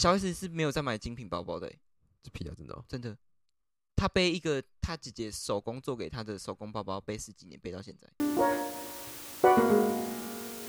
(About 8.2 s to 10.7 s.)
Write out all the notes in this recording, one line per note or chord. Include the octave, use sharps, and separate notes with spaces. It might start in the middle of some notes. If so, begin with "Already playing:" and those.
Already playing: D4
F4 A#4 C#5
F#4 B4 D5 F#5 B5
A#3
G#3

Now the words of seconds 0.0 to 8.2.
小 S 是没有在买精品包包的、欸，这皮啊，真的哦。真的。他背一个他姐姐手工做给他的手工包包，背十几年，背到现在。